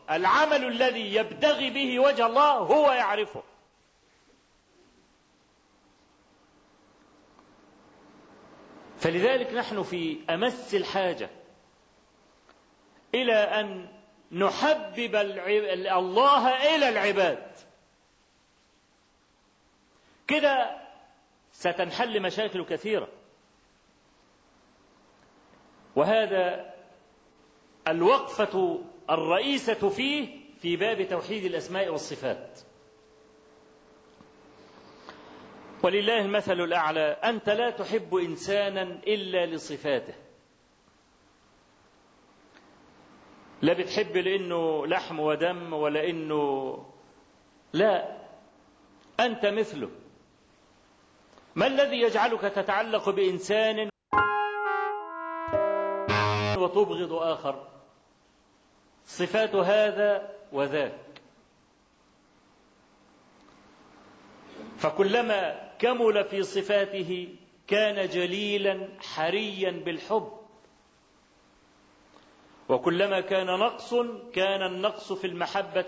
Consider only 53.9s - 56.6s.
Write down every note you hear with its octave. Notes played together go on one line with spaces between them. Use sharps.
G#4 G#5 C6 F6
G4
E4
G3 D#5
G#2